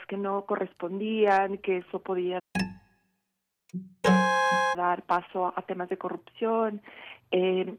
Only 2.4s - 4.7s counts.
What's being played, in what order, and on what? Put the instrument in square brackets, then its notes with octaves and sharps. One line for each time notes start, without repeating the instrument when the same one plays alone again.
[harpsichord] G#5 A5
[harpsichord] F#3 A4 A#4 [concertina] C5 G#5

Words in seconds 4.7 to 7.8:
dar paso a, temas de corrupción. Eh,